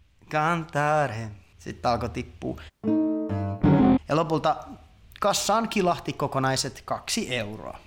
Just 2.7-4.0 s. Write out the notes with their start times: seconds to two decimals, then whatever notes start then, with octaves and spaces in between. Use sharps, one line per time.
2.84 A3 D#4
3.29 G2
3.63 F#2 D3 D#3 F#3 C#4 G#4
3.79 F1 G#3 C4 F#4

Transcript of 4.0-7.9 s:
Ja lopulta kassaan kilahti kokonaiset kaksi euroa.